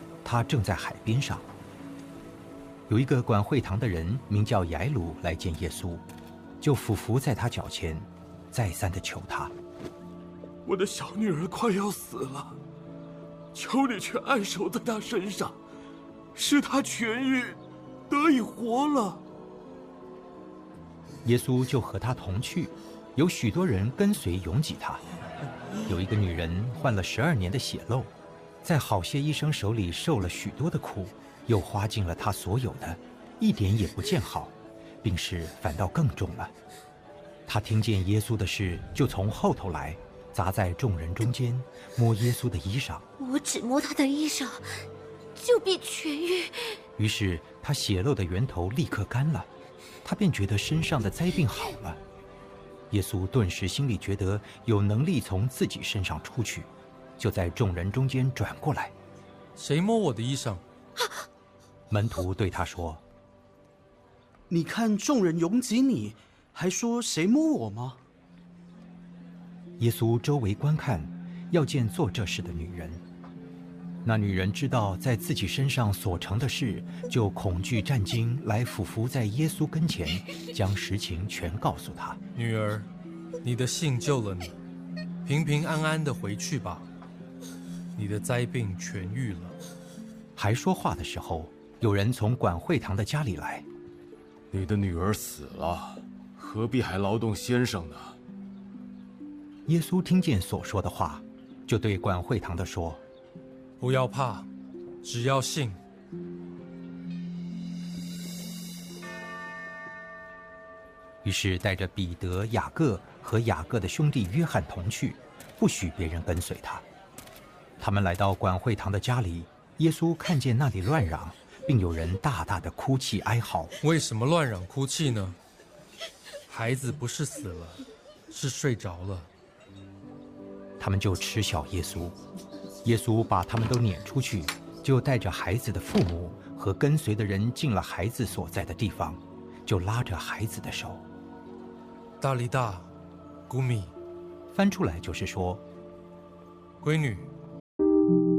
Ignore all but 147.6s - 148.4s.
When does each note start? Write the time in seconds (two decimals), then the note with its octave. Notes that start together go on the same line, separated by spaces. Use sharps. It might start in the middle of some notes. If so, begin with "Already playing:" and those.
147.79 C2 D#4 G4
148.03 C3 F3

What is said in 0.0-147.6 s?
他正在海边上，有一个管会堂的人名叫雅鲁来见耶稣，就俯伏在他脚前，再三的求他：“我的小女儿快要死了，求你去按手在她身上。”使他痊愈，得以活了。耶稣就和他同去，有许多人跟随拥挤他。有一个女人患了十二年的血漏，在好些医生手里受了许多的苦，又花尽了她所有的，一点也不见好，病势反倒更重了。她听见耶稣的事，就从后头来，砸在众人中间，摸耶稣的衣裳。我只摸他的衣裳，就必痊愈。于是他血漏的源头立刻干了，他便觉得身上的灾病好了。耶稣顿时心里觉得有能力从自己身上出去，就在众人中间转过来。谁摸我的衣裳？门徒对他说：“你看众人拥挤你。”还说谁摸我吗？耶稣周围观看，要见做这事的女人。那女人知道在自己身上所成的事，就恐惧战惊，来俯伏在耶稣跟前，将实情全告诉他。女儿，你的信救了你，平平安安的回去吧。你的灾病痊愈了。还说话的时候，有人从管会堂的家里来。你的女儿死了。何必还劳动先生呢？耶稣听见所说的话，就对管会堂的说：“不要怕，只要信。”于是带着彼得、雅各和雅各的兄弟约翰同去，不许别人跟随他。他们来到管会堂的家里，耶稣看见那里乱嚷，并有人大大的哭泣哀嚎。为什么乱嚷哭泣呢？孩子不是死了，是睡着了。他们就嗤笑耶稣。耶稣把他们都撵出去，就带着孩子的父母和跟随的人进了孩子所在的地方，就拉着孩子的手。大力大，古米，翻出来就是说：“闺女，